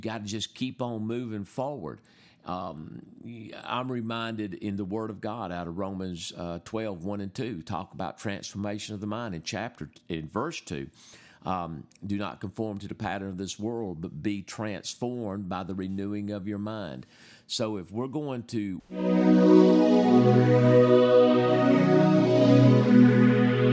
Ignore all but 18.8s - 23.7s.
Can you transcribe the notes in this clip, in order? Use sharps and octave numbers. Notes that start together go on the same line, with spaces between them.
F#3 B3 D#4
F#3 D#4 F#4 B4
B3 G#4 D#5
B2 G#3 B3 F#4
B2 B3 D#4 B4 D#5
B3 F#4 B4 D#5
B2 B3 D#4 F#4 D#5
D#3 F#3 C#4 F#4 D#5
F#3 D#4 F#4
B2 G#3 C#4 B4 D#5
B2 G#3 B3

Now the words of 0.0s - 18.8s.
got to just keep on moving forward. Um, I'm reminded in the Word of God out of Romans uh, 12, 1 and 2, talk about transformation of the mind in chapter, in verse 2. Um, do not conform to the pattern of this world, but be transformed by the renewing of your mind. So, if we're going to